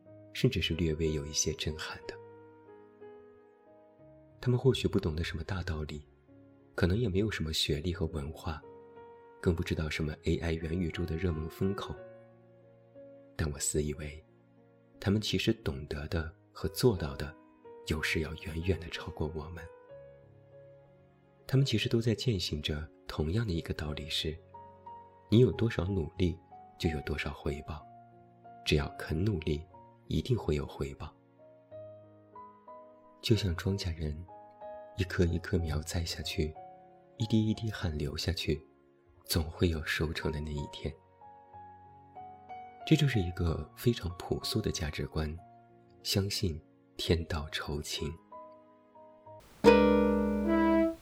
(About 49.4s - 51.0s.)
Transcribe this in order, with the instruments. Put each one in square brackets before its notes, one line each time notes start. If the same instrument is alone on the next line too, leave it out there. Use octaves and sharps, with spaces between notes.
[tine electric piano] C2 G#3 [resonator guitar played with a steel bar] D4 A#4 B4
[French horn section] E4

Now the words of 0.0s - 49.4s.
甚至是略微有一些震撼的。他们或许不懂得什么大道理，可能也没有什么学历和文化，更不知道什么 AI 元宇宙的热门风口。但我自以为，他们其实懂得的和做到的，有时要远远的超过我们。他们其实都在践行着同样的一个道理：是，你有多少努力，就有多少回报。只要肯努力。一定会有回报，就像庄稼人，一棵一棵苗栽下去，一滴一滴汗流下去，总会有收成的那一天。这就是一个非常朴素的价值观，相信天道酬勤。